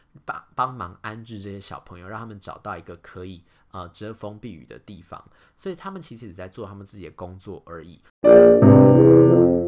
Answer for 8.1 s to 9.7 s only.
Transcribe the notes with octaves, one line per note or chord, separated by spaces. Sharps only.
A#1 D5
G2 C3
E2
F2